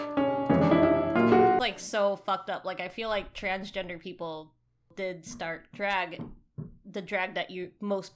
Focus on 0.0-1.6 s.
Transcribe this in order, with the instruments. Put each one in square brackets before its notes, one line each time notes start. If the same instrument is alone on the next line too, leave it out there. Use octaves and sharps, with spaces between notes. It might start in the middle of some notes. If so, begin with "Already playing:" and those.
Already playing: [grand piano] D4
C#4
[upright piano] F2 C#3 E3 G#3 [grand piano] C#4
[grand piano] D4
E4
E4
[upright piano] A#2 F#3 A#3 [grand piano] F4
[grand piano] F#4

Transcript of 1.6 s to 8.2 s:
like so fucked up. Like I feel like transgender people did start drag the drag that you most